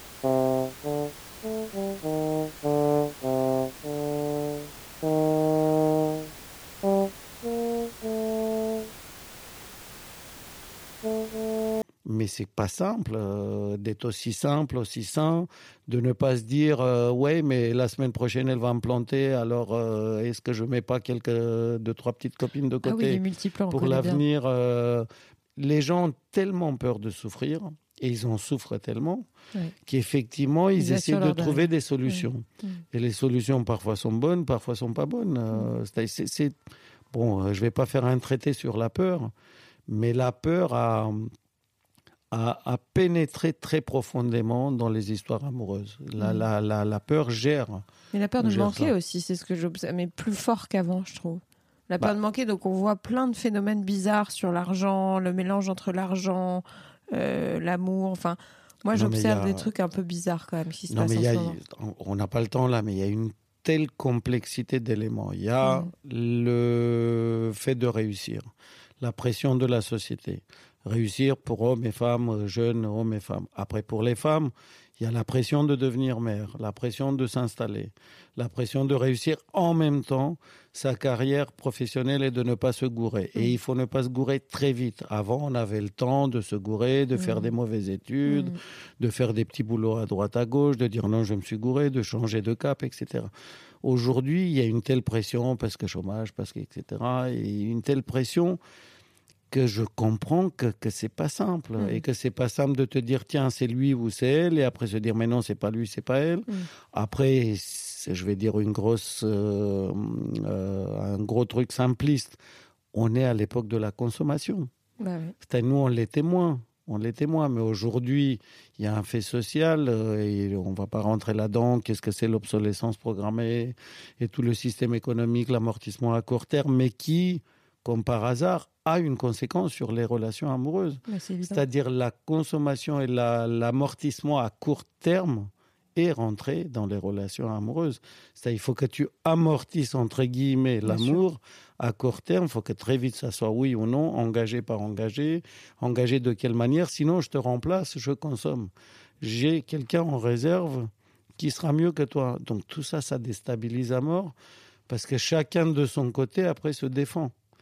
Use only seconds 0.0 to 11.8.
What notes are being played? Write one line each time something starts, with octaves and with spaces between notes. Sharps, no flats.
C3
D3
A3
G3
D#3
D3
C3
D3
D#3
G3
A#3
A3
A3
A3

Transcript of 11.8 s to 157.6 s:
Mais c'est pas simple euh, d'être aussi simple, aussi sain, de ne pas se dire euh, ouais, mais la semaine prochaine elle va me planter, alors est-ce que je mets pas quelques deux trois petites copines de côté ah pour l'avenir les gens ont tellement peur de souffrir, et ils en souffrent tellement, qu'effectivement, ils, essaient de trouver des solutions. Et les solutions, parfois, sont bonnes, parfois, sont pas bonnes. Euh, c'est, Bon, euh, je vais pas faire un traité sur la peur, mais la peur a, a, pénétré très profondément dans les histoires amoureuses. La, la, la, peur gère. Mais la peur de manquer aussi, c'est ce que j'observe, mais plus fort qu'avant, je trouve. La peur bah. de manquer, donc on voit plein de phénomènes bizarres sur l'argent, le mélange entre l'argent, euh, l'amour, enfin... Moi, j'observe des trucs un peu bizarres quand même qui se non, mais On n'a pas le temps là, mais il y a une telle complexité d'éléments. Il y a mm. le fait de réussir, la pression de la société. Réussir pour hommes et femmes, jeunes hommes et femmes. Après, pour les femmes, il y a la pression de devenir mère, la pression de s'installer, la pression de réussir en même temps sa carrière professionnelle et de ne pas se gourer. Et il faut ne pas se gourer très vite. Avant, on avait le temps de se gourer, de faire des mauvaises études, de faire des petits boulots à droite à gauche, de dire non, je me suis gouré, de changer de cap, etc. Aujourd'hui, il y a une telle pression parce que chômage, parce que etc. Et une telle pression que je comprends que que c'est pas simple mm. et que c'est pas simple de te dire tiens c'est lui ou c'est elle et après se dire mais non c'est pas lui c'est pas elle. Mm. Après je vais dire une grosse euh, euh, un gros truc simpliste. On est à l'époque de la consommation. Bah oui. nous on l'est témoin. On l'est témoin, mais aujourd'hui, il y a un fait social euh, et on va pas rentrer là-dedans. Qu'est-ce que c'est l'obsolescence programmée et tout le système économique, l'amortissement à court terme, mais qui, comme par hasard, a une conséquence sur les relations amoureuses. C'est-à-dire la consommation et l'amortissement à court terme est rentré dans les relations amoureuses. C'est-à-dire il faut que tu amortisses entre guillemets l'amour à court terme. Il faut que très vite ça soit oui ou non, engagé par engagé, engagé de quelle manière. Sinon, je te remplace, je consomme. J'ai quelqu'un en réserve qui sera mieux que toi. Donc tout ça, ça déstabilise à mort parce que chacun de son côté après se défend